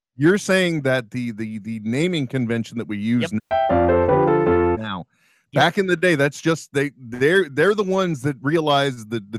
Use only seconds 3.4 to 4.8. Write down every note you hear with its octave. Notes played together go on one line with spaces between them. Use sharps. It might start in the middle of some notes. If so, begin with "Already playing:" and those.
E5 G5
F2 D5 F5
A4 C5
D3 F3 G4 B4
F4 A4
F2 F4 A4